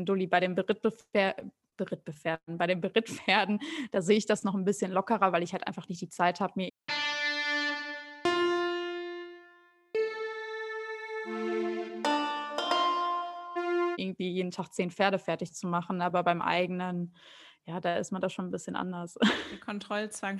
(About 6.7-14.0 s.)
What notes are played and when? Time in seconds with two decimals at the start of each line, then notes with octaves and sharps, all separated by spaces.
6.89 D4
8.25 F4
9.95 A4
11.24 A3 F4
12.05 D4
12.58 F4
12.71 F4
13.56 F4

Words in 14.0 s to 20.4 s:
irgendwie jeden Tag zehn Pferde fertig zu machen. Aber beim eigenen, ja, da ist man da schon ein bisschen anders. Der Kontrollzwang